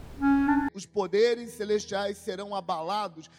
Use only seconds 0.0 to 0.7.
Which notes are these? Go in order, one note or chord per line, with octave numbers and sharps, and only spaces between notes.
C#4
D4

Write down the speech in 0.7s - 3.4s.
os poderes celestiais serão abalados